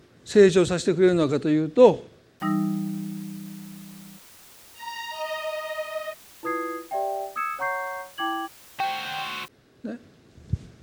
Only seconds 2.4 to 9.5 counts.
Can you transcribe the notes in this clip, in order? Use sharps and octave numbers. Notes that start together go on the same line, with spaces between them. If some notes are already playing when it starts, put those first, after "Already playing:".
E3 G3 D#4 E6 A#6
A#5
D#5
E4 F4 B4 D#6 G#6 C7
G4 D5 E5 G5
D#6 E6 G#6 C#7 E7
C#5 F#5 A#5 C#6 G6 C7
E4 G5 D6 G#6 F#7
F#4 C5 G5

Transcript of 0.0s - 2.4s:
成長させてくれるのかというと、